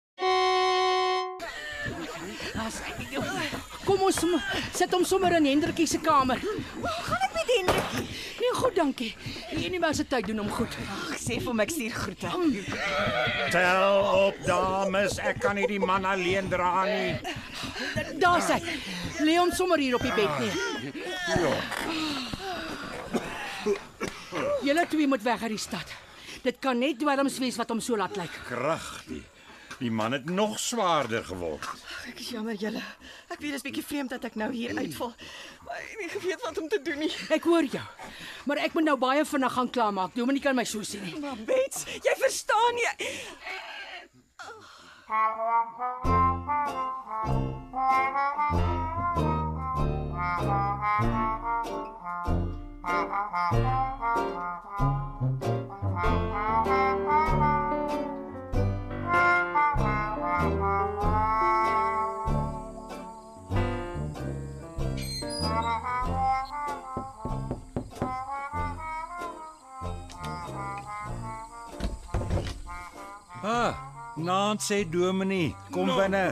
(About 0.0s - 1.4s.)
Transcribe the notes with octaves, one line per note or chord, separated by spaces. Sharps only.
F#4 C6